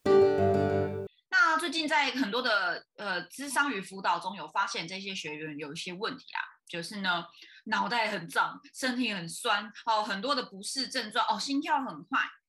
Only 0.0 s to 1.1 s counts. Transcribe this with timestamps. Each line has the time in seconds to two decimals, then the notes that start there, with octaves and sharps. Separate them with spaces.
0.06 D3 G4
0.21 D3
0.38 G2
0.54 D3
0.70 G2